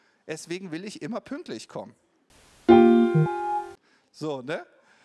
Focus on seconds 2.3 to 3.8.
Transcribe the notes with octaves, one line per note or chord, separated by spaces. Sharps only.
A#3 F4 G4 G5
D#3
G#5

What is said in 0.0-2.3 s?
Deswegen will ich immer pünktlich kommen.